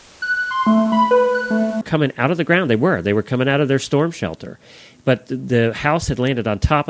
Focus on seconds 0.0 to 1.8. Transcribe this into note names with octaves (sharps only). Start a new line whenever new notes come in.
F#6
C6
A3
B5
B4
F#6
A3